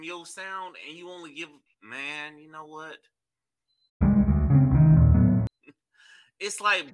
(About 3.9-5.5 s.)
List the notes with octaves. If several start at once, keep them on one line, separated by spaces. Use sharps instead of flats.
C2 G3 G#3
D2
C#3 C4
C2 D#3
D#2 A#2
A2 F#3 B3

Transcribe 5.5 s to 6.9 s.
It's like